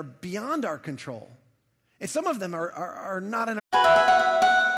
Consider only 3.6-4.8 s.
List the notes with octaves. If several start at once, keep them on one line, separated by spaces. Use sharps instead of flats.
F#4 B4 G#5
E5
E5
F#5
E5
F#5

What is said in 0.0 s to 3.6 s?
beyond our control. And some of them are, are, are, not in